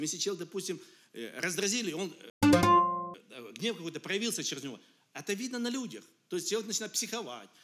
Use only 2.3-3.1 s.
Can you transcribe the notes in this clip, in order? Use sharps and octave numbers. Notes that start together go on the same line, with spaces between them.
D4
F3
F4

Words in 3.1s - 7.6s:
э, гнев какой-то проявился через него, это видно на людях. То есть человек начинает психовать,